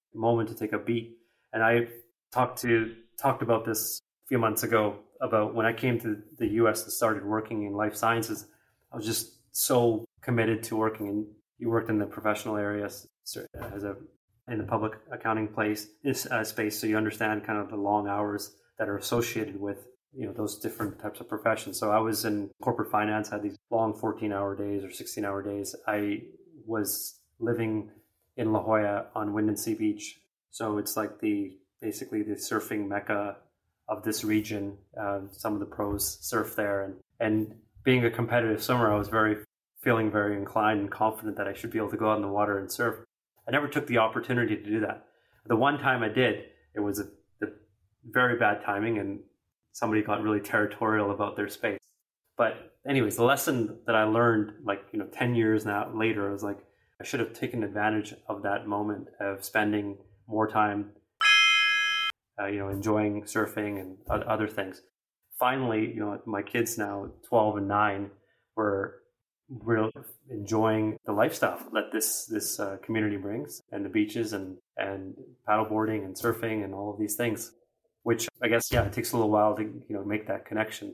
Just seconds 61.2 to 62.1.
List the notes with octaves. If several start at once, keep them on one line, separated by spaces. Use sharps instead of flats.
E6 G#6 C7 D#7 G7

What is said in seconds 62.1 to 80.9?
uh, you know, enjoying surfing and other things. Finally, you know, my kids now, twelve and nine, were really enjoying the lifestyle that this this uh, community brings, and the beaches and and paddleboarding and surfing and all of these things. Which I guess, yeah, it takes a little while to you know make that connection,